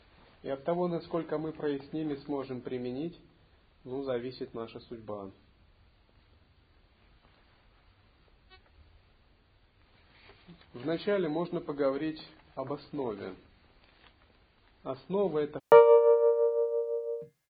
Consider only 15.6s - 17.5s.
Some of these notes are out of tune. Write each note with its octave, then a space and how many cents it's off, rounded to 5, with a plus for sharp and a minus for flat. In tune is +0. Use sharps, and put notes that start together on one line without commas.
A#4 +0 D5 -5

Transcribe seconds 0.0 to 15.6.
И от того, насколько мы прояснили, сможем применить, ну, зависит наша судьба. Вначале можно поговорить об основе. Основа– это